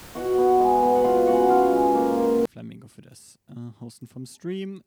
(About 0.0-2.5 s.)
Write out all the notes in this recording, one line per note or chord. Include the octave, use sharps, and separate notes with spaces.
B2 F#4 F#5
B3
G#3
B3
F#5
B3 F4 F5
C#3 F#4 F#5
B3 F4 F5
G#3
A#3
A#3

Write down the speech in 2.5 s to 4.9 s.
Flamingo für das äh, Hosten vom Stream.